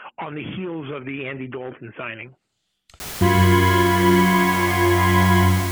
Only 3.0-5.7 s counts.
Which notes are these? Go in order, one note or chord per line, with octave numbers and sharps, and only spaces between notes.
F#2 F4 B5 C6 G#6 C#7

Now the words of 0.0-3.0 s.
on the heels of the Andy Dalton signing?